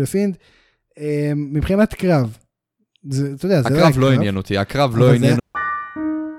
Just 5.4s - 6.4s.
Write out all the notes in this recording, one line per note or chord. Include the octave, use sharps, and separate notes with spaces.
D6 F#6 A6 A#6
D#4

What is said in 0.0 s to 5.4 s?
הפינד, אה, מבחינת קרב, זה, אתה יודע, זה הקרב לא עניין אותי, הקרב לא עניין